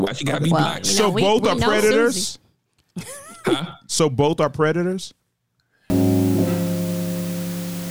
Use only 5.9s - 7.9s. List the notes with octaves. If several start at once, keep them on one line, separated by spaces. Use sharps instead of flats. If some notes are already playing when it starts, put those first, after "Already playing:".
Already playing: G#2 F#3 C#4
F3 C4 F4 C5